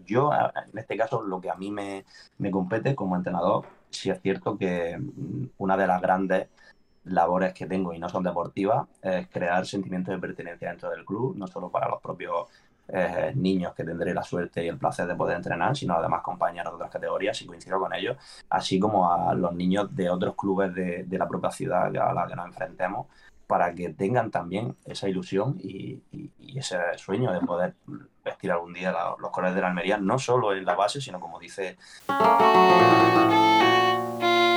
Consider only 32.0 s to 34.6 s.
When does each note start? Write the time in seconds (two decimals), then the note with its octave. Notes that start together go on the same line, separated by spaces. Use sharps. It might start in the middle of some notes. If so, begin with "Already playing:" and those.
32.09 C#4
32.20 A3 A#3
32.40 A3 F#4
32.54 F#3
32.70 F3
32.80 A#2
32.90 A2
33.00 A#2
33.16 A2
33.31 A4
33.61 A#2 F#4
34.21 F4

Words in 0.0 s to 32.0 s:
Yo, en este caso, lo que a mí me, me compete como entrenador, sí es cierto que mm, una de las grandes labores que tengo y no son deportivas es crear sentimientos de pertenencia dentro del club, no solo para los propios eh, niños que tendré la suerte y el placer de poder entrenar, sino además compañeros de otras categorías, y coincido con ellos, así como a los niños de otros clubes de, la propia ciudad a la que nos enfrentemos, para que tengan también esa ilusión y, ese sueño de poder vestir algún día los colores de la Almería, no solo en la base, sino como dice